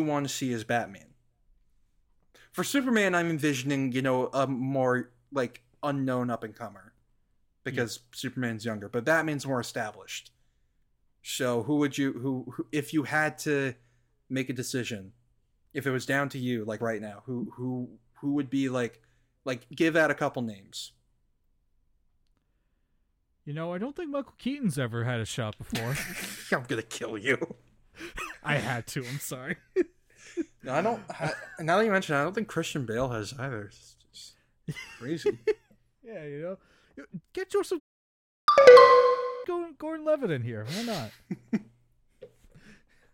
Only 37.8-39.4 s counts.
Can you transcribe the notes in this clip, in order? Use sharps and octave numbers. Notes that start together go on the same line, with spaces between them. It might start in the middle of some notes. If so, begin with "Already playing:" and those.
D6
C#5
B4
C6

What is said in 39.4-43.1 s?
Gordon, Gordon Levitt in here. Why not?